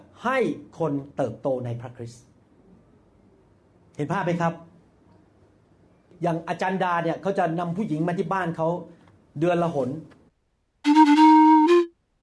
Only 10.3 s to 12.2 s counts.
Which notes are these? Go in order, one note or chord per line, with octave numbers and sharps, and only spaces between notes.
D4
D#4
D4
D#4
F4